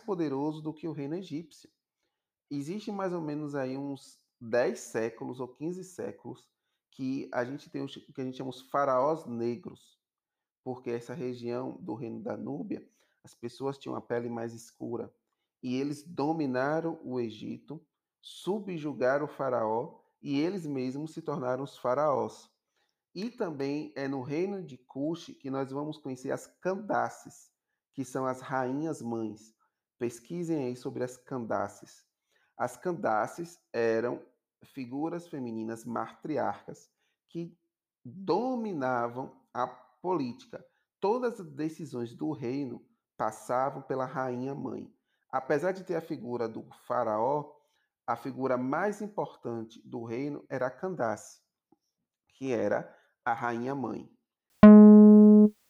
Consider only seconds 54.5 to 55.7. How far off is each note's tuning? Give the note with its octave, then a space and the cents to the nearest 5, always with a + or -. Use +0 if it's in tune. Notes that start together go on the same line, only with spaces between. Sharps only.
G#3 +25